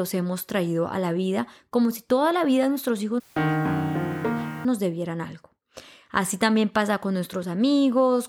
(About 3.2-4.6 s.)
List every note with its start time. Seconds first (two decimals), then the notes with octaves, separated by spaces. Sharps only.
3.36 D3 D#3
3.65 F#2
3.95 F3
4.25 A#3